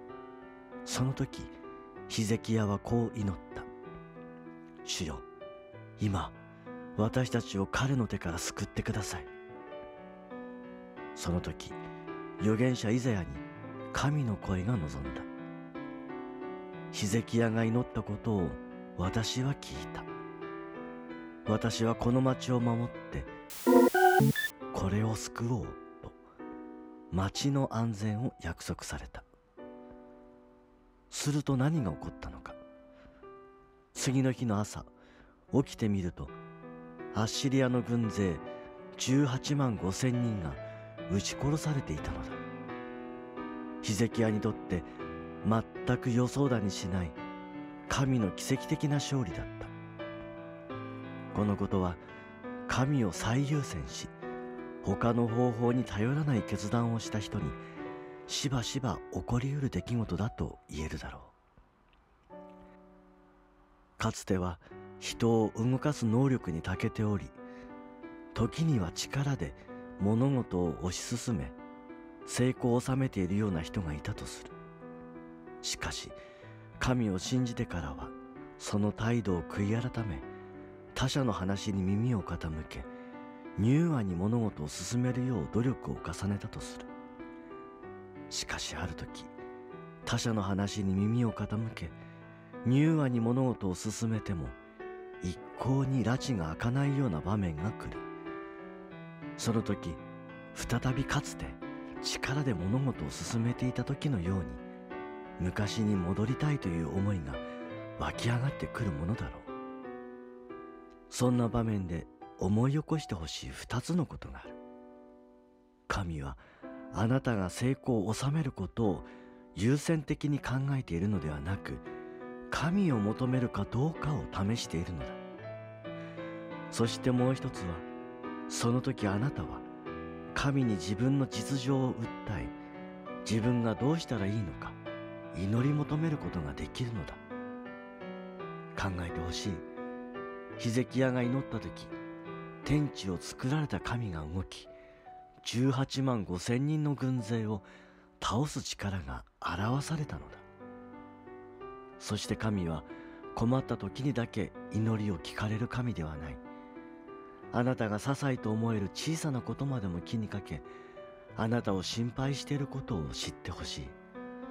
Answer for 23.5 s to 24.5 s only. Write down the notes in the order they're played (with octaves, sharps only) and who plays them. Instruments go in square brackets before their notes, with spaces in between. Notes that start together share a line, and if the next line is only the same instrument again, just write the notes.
[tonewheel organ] B3 C4 F4 A#4 B4
F#4 F#5 G5
C#3 A3
A6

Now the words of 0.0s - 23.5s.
その時ヒゼキヤはこう祈った主よ今私たちを彼の手から救ってください。その時預言者イザヤに神の声が望んだ。ヒゼキヤが祈ったことを私は聞いた。私はこの町を守って